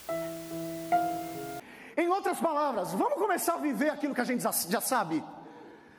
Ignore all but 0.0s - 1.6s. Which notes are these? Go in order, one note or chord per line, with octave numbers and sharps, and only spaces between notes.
E3 E5
E3
E3 F5
C#3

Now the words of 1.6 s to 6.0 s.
Em outras palavras, vamos começar a viver aquilo que a gente já sabe.